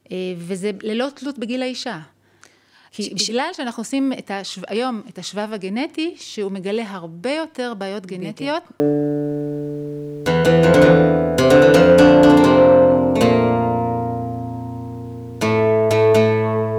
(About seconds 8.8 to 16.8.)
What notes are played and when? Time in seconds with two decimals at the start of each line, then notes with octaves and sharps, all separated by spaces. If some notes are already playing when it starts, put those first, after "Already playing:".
Already playing: D3
10.26 E2 E3
10.45 E2 E3
10.63 F2 F3
10.74 D3
10.82 E2 E3
11.38 C3
11.50 D3
11.62 E3
11.74 F2 F3
11.98 D3 D4
12.23 D4
12.30 C4
12.37 A#3
12.44 C3 C4
13.15 A3
13.21 A#2 A#3
15.41 A2 A3
15.91 A2 A3
16.14 A2 A3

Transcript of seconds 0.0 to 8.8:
וזה ללא תלות בגיל האישה. כי ש... בגלל שאנחנו עושים את השו... היום את השבב הגנטי, שהוא מגלה הרבה יותר בעיות גנטיות בדיוק.